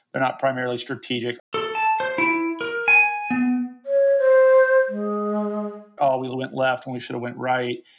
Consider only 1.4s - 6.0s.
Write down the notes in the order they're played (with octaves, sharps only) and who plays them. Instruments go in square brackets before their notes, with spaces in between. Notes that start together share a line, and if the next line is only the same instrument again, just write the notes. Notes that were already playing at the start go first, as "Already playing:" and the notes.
[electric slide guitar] A4
A5
C5
E4
A#4
G#5
B3
[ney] C#5
C5
G#3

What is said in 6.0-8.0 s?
Oh, we went left when we should have went right.